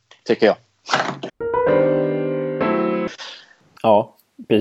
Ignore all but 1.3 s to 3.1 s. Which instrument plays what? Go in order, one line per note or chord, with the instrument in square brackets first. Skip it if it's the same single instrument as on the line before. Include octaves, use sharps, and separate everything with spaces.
[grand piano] A#4
B4
[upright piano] D#3 G3 B3 D4 [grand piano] C5
[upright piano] F#3 A3 C4 E4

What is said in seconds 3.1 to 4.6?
Ja,